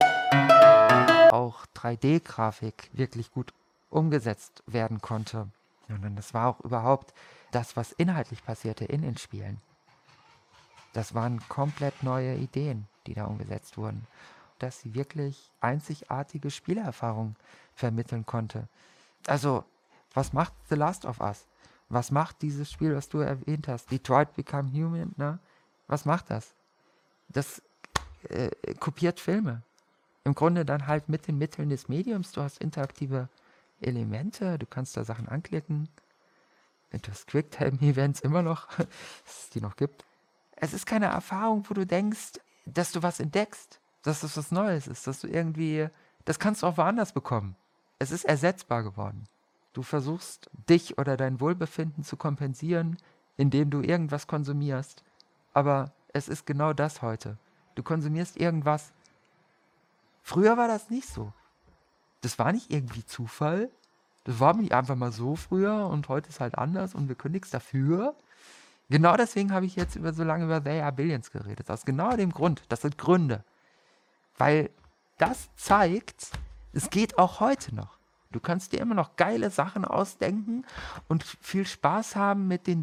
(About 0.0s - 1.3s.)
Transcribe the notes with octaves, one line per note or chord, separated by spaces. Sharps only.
F#5
C#3
E5
A2
B2
E4